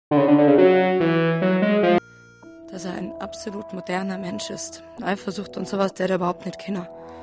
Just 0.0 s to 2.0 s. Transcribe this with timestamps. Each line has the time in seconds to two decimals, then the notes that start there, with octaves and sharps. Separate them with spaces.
0.11 D3
0.17 C#3
0.28 D3
0.38 D3
0.47 C#3
0.58 F#3
1.00 E3
1.42 F#3
1.62 G#3
1.83 F3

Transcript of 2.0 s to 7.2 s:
Dass er ein absolut moderner Mensch ist. Eifersucht und sowas, der er überhaupt nicht kennt.